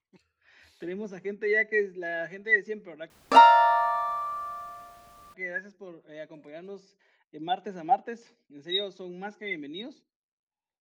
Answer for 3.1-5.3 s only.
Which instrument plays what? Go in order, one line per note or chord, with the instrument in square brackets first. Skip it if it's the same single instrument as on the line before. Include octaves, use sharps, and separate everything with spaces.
[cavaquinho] D5 E5 F5 A#5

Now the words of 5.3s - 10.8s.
Que gracias por eh, acompañarnos de martes a martes. En serio, son más que bienvenidos.